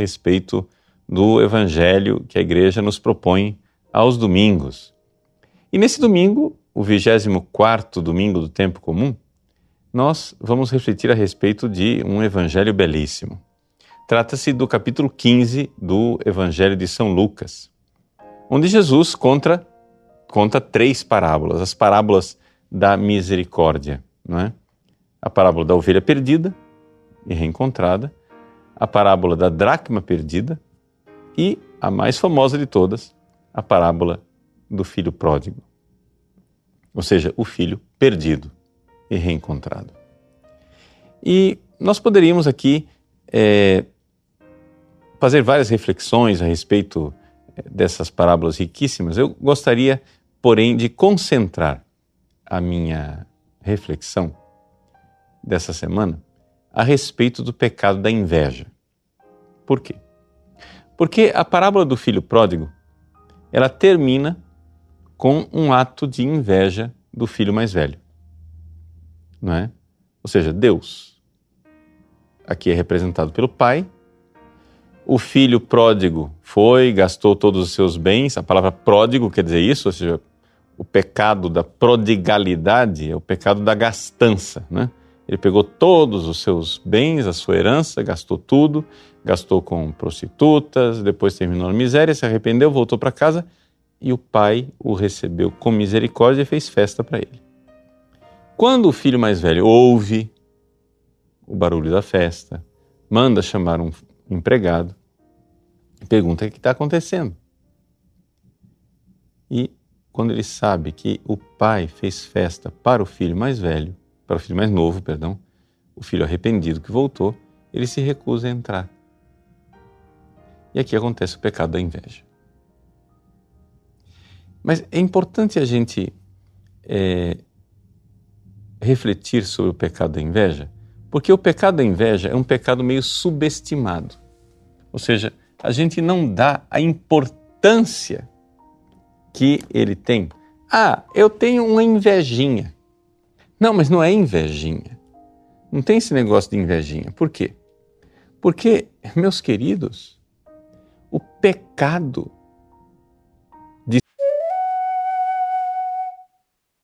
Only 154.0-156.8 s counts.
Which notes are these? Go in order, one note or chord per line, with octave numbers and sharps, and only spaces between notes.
C#5
D5
E5
F#5